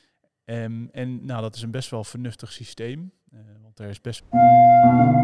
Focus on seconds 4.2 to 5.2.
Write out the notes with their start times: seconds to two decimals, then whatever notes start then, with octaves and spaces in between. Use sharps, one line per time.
4.33 B2 F5
4.83 B2
4.99 D3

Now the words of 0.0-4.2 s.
Um, en nou, dat is een best wel vernuftig systeem, uh, want er is best